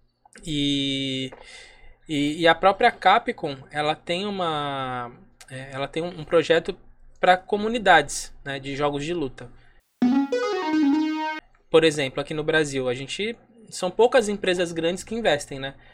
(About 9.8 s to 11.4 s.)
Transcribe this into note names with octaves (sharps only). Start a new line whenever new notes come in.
B3
C#4
B4
G#4
F#4
D#4
D#4
C#4
D#4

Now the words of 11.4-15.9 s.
Por exemplo, aqui no Brasil, a gente. São poucas empresas grandes que investem, né?